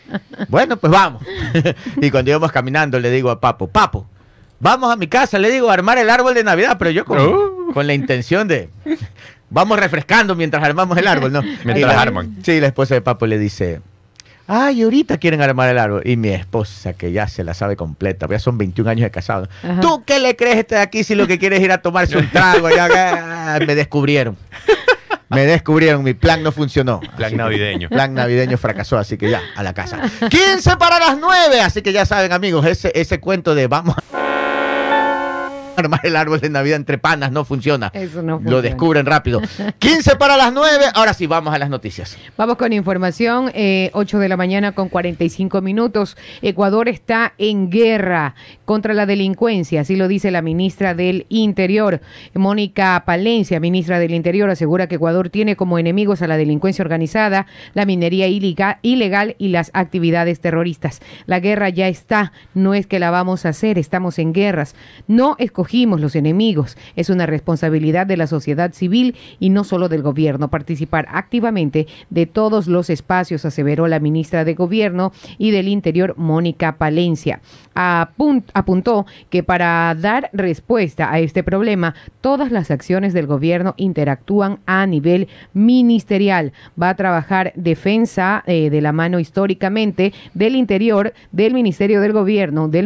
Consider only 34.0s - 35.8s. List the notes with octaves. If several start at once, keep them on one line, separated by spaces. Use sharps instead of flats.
D2 C#4 F4 C5 F#5
A5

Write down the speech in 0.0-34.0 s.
Bueno, pues vamos. y cuando íbamos caminando le digo a Papo, Papo, vamos a mi casa, le digo, a armar el árbol de Navidad, pero yo con, Uh. con la intención de... Vamos refrescando mientras armamos el árbol, ¿no? Mientras la- arman. Sí, la esposa de Papo le dice, ay, ahorita quieren armar el árbol. Y mi esposa, que ya se la sabe completa, ya son 21 años de casado. Ajá. ¿Tú qué le crees este de aquí si lo que quieres es ir a tomarse un trago? Ya, ah, me descubrieron. Me descubrieron, mi plan no funcionó. Plan navideño. plan navideño fracasó, así que ya, a la casa. 15 para las 9, así que ya saben, amigos, ese, ese cuento de vamos a